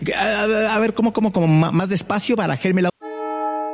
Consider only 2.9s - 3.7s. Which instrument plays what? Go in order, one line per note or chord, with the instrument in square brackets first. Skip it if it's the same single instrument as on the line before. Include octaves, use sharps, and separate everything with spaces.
[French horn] D#4 [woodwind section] A4 [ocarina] G#5